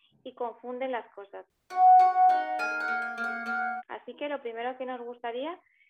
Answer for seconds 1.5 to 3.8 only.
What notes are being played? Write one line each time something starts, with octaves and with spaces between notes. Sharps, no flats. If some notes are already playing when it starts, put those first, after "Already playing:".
F#4 F#5
F#4 F#5
D#4 F#5
A#3 G#5
F#5
A#3
G#5
A#3
F#5
A#3 F#5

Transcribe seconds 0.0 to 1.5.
y confunden las cosas.